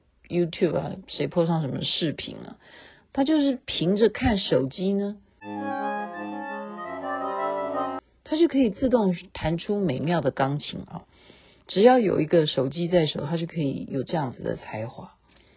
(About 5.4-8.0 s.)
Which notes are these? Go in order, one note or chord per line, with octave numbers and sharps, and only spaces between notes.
G#2 A5
C#4 G#5
G5
G#3
G#5
F3
G#2 A5
C#4
G#3
F3
D#5
F#2 E5
C4 D5
G3 D#5
D3 E5
F#2 E5
C4 D#5